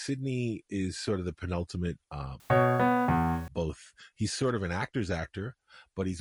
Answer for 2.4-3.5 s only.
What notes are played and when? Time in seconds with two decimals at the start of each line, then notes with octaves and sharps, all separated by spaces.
2.50 B2 C#5
2.79 B3
3.08 E2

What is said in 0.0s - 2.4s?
Sidney is sort of the penultimate, uh,